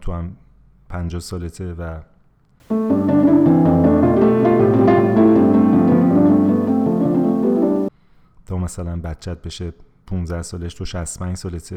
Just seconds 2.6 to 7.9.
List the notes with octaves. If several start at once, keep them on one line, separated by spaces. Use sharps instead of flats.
A3
G2 D4
D3 D4
D4
D3 E4
E3 C4
F2 C4
A3 D4
B2 F4
G4
A3
B2 F4
A2 G4
C4
G3
F4
A2
A3 E4
G2 C4
A3 C4
F3 C4
F3 B3
C4
G2 D4
A3 C4
A3 B3
A3 C4
F3 A4
F3 D4
C4
A3
C4
G3 B3
E4
G3 D4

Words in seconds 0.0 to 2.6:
تو هم 50 سالته و